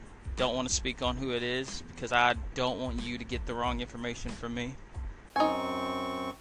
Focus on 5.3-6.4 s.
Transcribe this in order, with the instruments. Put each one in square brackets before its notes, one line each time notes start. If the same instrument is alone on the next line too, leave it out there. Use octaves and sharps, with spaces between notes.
[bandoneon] F#2 C4 C#6 [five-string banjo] D#4 G#5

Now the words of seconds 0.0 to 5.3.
Don't want to speak on who it is because I don't want you to get the wrong information from me.